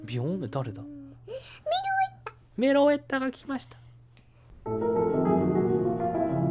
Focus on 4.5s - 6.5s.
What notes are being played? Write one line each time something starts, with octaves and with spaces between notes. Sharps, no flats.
A2 A4
F3 A#4
F2 A4
C3 D#3
F#2 G#4
D#3 F#4
A#2 F#4
F3
A#2 F4
F3 F4
F2 E4
C#3 F3